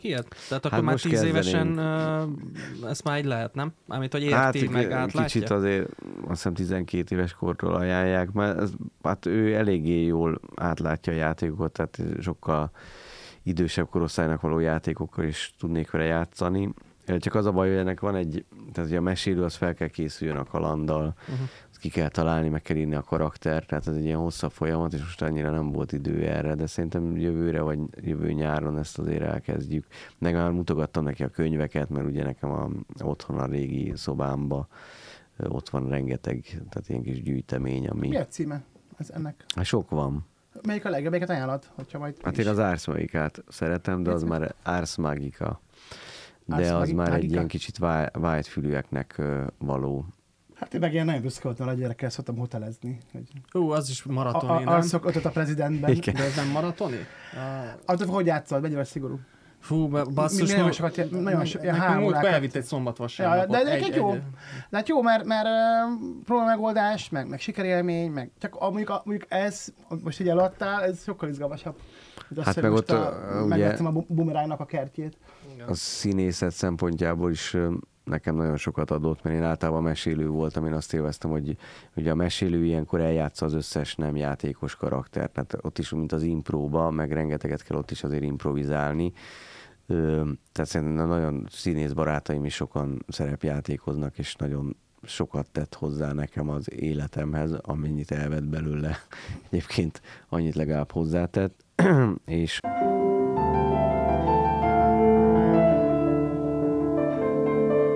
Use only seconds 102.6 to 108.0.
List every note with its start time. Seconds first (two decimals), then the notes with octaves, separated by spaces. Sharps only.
102.64 C4 F5
102.81 G3
103.00 G3
103.18 C3
103.36 D2 A5
103.54 C4 G5
103.72 G3 E5
103.90 D2 F5
104.08 E3 G5
104.26 A3 A5
104.45 A3 G5
104.62 A2 F5
104.81 A2
104.99 A3
105.17 E3
105.35 E3
105.54 E4 E5
105.71 D3
105.89 E4
106.07 D3
106.26 D3
106.44 D3
106.62 D3
106.80 E4
106.97 C4 D5
107.16 A3
107.21 C5
107.34 D3
107.46 C5
107.52 A3
107.70 A3 D5